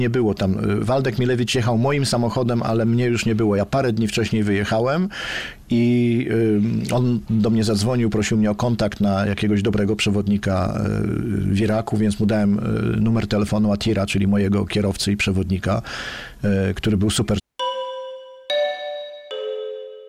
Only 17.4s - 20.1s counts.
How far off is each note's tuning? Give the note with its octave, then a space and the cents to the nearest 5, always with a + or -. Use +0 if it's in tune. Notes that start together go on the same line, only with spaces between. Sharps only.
C5 +0 B5 +0
D5 +0 F#5 +5
A4 -35 C5 +0